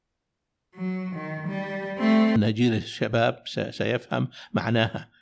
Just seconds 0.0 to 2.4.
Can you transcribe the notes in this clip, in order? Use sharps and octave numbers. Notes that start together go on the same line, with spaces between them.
F#3
D#3
G3
A3 C4